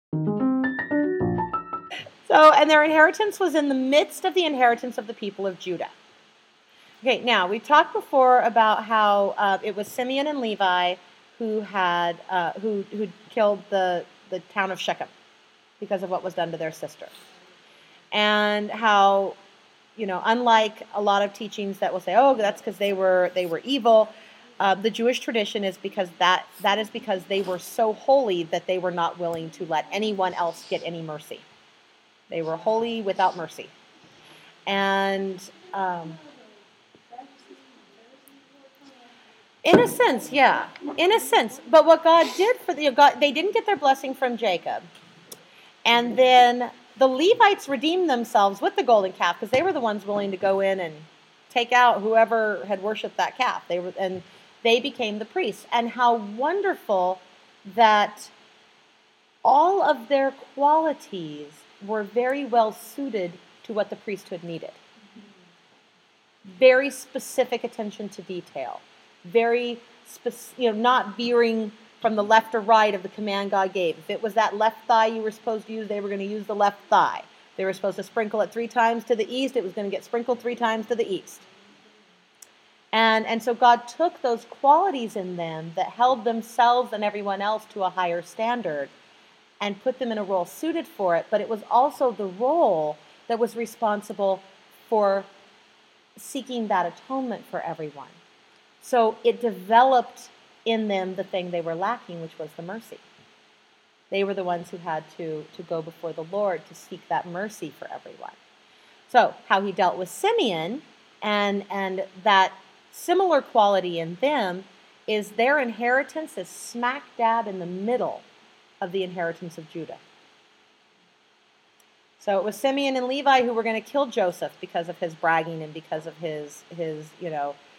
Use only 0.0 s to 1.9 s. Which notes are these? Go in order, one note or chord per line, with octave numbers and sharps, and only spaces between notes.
D#3
G#3
C4
A6
A#6
D4
F#4
A#1
A5
E6
E6